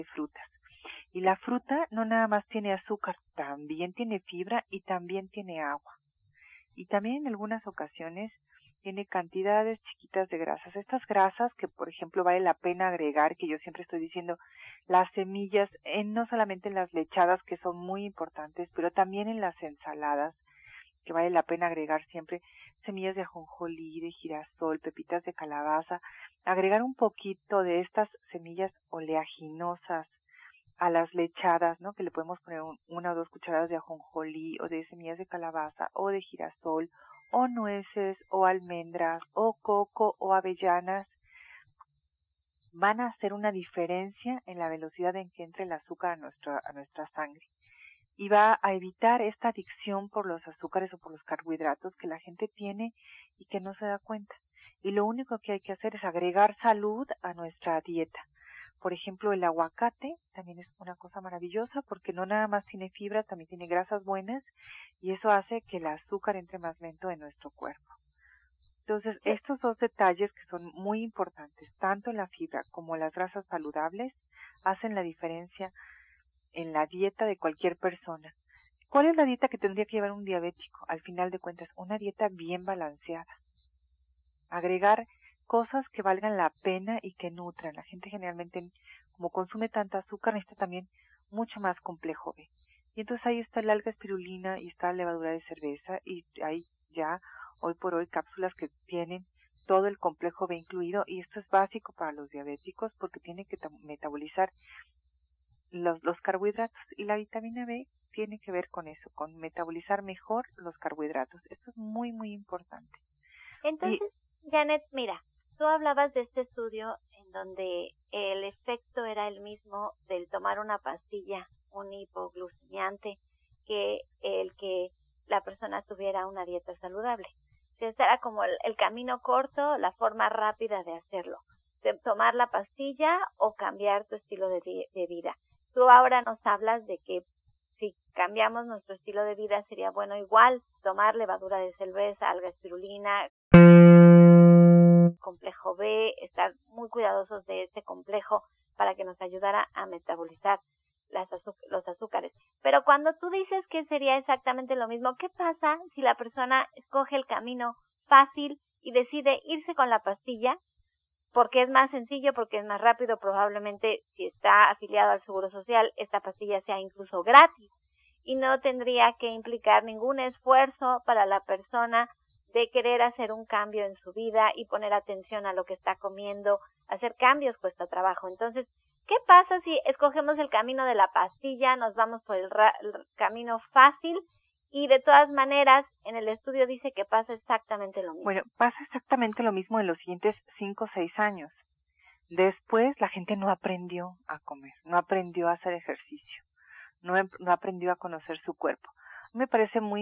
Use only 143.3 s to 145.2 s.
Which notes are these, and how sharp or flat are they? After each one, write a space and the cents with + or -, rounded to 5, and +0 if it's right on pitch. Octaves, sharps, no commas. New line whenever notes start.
F3 -25